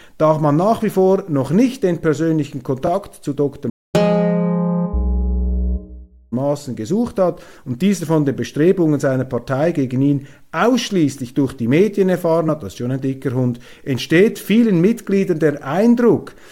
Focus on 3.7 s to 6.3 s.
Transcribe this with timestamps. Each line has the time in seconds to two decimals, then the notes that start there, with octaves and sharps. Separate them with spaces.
3.95 F3 G#3
4.93 B1